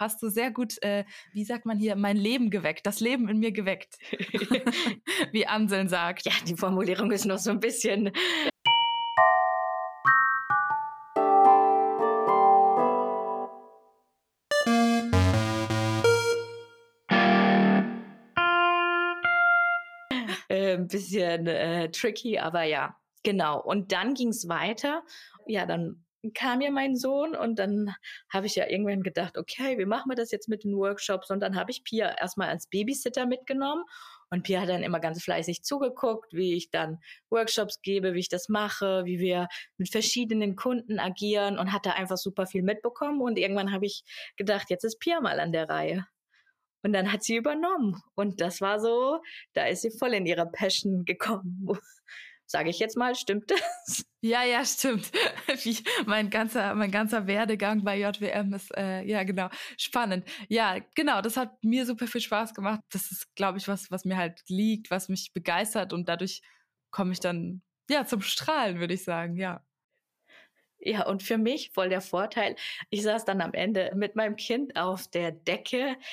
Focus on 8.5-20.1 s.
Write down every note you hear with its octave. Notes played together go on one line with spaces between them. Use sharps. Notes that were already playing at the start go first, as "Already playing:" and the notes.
A#5 D7 F#7
E5 F#5 A5 C6 D6 A#6
C#6 D#6 E6 G6 A#6
G#5 D6 F#6
A5
A3 D4 G4 E5
G5 A5 B5 C6
A#3 A4 D5
G3 C6
B3 C#5 E5 B5
D5
A#3
F#2
A2
A2
A#4
G3 A#3 F4
F4
F5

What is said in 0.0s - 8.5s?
Hast du sehr gut, äh, wie sagt man hier, mein Leben geweckt, das Leben in mir geweckt, wie Anseln sagt. Ja, die Formulierung ist noch so ein bisschen,